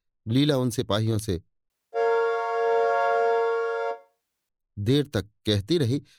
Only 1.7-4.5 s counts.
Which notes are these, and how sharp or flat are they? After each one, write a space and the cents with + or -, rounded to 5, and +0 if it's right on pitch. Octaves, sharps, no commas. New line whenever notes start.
A#4 -25 C#5 +0 F5 +0